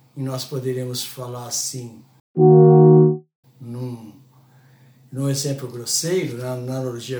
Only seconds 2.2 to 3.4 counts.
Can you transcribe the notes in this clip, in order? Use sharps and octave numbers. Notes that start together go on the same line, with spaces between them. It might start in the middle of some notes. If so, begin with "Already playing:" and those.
D#3 A#3 F#4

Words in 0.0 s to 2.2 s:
e nós poderíamos falar assim,